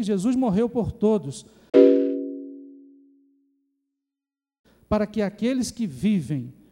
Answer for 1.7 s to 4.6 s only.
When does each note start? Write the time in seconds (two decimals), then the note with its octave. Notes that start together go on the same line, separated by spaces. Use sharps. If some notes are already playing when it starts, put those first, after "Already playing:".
1.74 C#4 F4 G4 B4 D#5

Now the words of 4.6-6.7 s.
para que aqueles que vivem